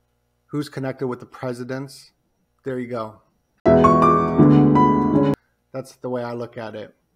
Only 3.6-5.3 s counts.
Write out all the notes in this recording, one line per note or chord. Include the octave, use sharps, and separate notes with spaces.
E2 B2 G#3 B3 E5
C#6
D6
D2 D3 G#3 B3
B5
D3 G#3 C#4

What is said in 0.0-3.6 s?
who's connected with the presidents. There you go.